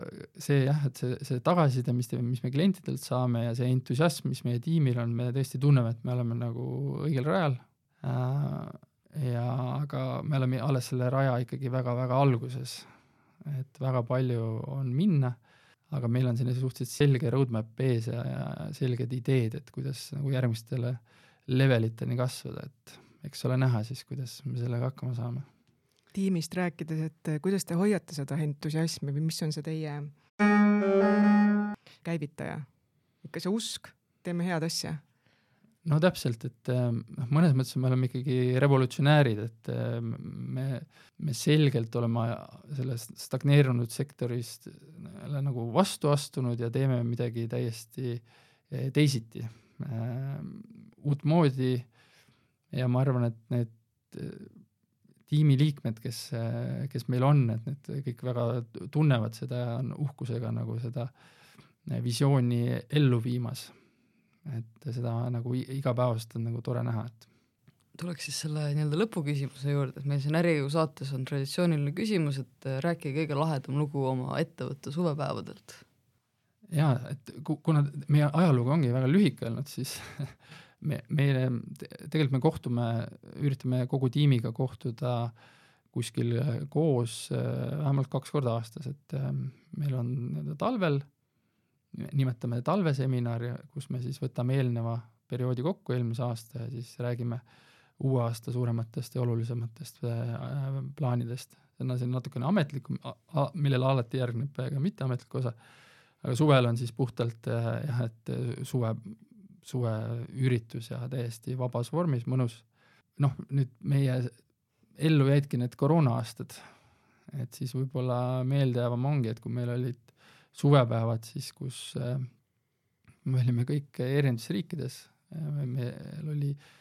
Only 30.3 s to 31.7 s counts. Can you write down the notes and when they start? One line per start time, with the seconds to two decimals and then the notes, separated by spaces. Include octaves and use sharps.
30.40 G#3
30.81 G3
31.02 G#3
31.23 G#3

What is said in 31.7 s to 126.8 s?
käivitaja? ikka see usk, teeme head asja? no täpselt, et eh, noh, mõnes mõttes me oleme ikkagi revolutsionäärid, et eh, me, me selgelt oleme sellest stagneerunud sektorist nagu vastu astunud ja teeme midagi täiesti teisiti, uutmoodi ja ma arvan, et need tiimiliikmed, kes, kes meil on, et need kõik väga tunnevad seda ja on uhkusega nagu seda visiooni ellu viimas. et seda nagu igapäevaselt on nagu tore näha, et tuleks siis selle nii-öelda lõpuküsimuse juurde, et meil siin Äriühu saates on traditsiooniline küsimus, et rääkige kõige lahedam lugu oma ettevõtte suvepäevadelt. jaa, et kuna meie ajalugu ongi väga lühike olnud, siis me, meile, tegelikult me kohtume, üritame kogu tiimiga kohtuda kuskil äh, koos äh, vähemalt kaks korda aastas, et ähm, meil on nii-öelda talvel, nimetame talveseminari, kus me siis võtame eelneva perioodi kokku, eelmise aasta ja siis räägime uue aasta suurematest ja olulisematest äh, plaanidest. see on selline natukene ametlikum, millele alati järgneb ka mitteametlik osa, aga suvel on siis puhtalt jah, et suve suveüritus ja täiesti vabas vormis, mõnus. noh, nüüd meie ellu jäidki need koroona-aastad, et siis võib-olla meeldejäävam ongi, et kui meil olid suvepäevad siis, kus äh, me olime kõik erinevates riikides, meil oli